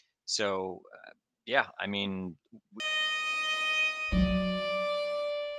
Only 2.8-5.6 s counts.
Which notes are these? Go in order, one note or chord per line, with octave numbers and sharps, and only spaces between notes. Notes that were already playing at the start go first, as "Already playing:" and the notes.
Already playing: D#5
F#3 D5